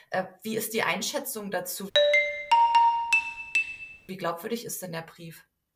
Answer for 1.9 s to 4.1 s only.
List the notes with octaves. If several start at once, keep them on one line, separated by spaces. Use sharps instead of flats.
D5
C7
A#5
A#5
E7
E7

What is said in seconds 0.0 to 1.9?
Äh, wie ist die Einschätzung dazu?